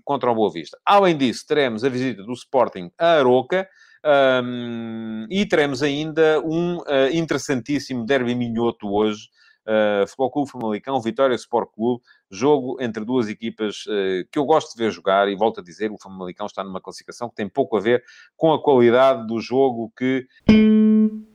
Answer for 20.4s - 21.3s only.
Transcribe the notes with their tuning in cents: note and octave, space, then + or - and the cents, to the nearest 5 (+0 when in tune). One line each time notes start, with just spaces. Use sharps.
A3 -30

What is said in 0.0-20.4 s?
contra o Boa Vista. Além disso, teremos a visita do Sporting a Aroca, um, e teremos ainda um uh, interessantíssimo derby minhoto hoje. Uh, Futebol Clube Famalicão, Vitória Sport Clube, jogo entre duas equipas uh, que eu gosto de ver jogar, e volto a dizer, o Famalicão está numa classificação que tem pouco a ver com a qualidade do jogo que